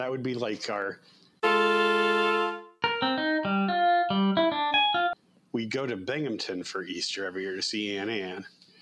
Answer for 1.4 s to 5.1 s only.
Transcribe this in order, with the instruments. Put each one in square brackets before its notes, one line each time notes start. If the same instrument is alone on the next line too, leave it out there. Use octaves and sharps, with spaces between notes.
[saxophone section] G#3 F4 A4
[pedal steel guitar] A#4
C4
D#4
G3
F4
G3
E4
D4
G#5
F4